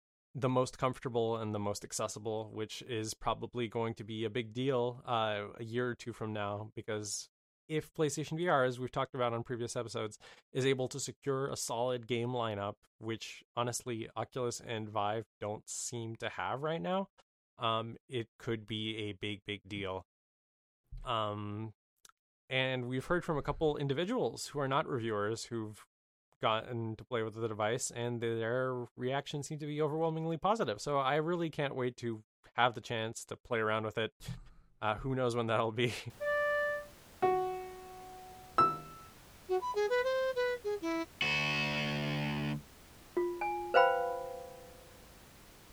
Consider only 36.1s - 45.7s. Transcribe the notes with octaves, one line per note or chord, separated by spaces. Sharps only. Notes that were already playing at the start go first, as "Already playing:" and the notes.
D5
F#4
E6
F#4
B5
G#4
B4
C5
B4
G#4
E4
D2 F#4
F4
G#5
B4 C5 F5 G5 B5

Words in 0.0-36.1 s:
the most comfortable and the most accessible, which is probably going to be a big deal uh, a year or two from now. Because if PlayStation VR, as we've talked about on previous episodes, is able to secure a solid game lineup, which honestly Oculus and Vive don't seem to have right now, um, it could be a big, big deal. Um, and we've heard from a couple individuals who are not reviewers who've gotten to play with the device and their reactions seem to be overwhelmingly positive so i really can't wait to have the chance to play around with it uh, who knows when that'll be